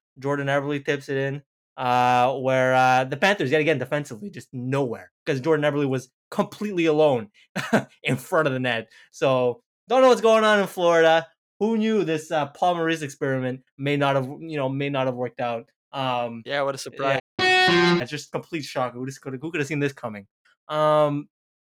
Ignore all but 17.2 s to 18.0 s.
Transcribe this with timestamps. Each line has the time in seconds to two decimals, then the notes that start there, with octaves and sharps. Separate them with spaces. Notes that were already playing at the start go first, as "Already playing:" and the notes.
17.40 F#4
17.68 F3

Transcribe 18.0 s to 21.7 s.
it's just complete shock. Who just could who could have seen this coming? Um,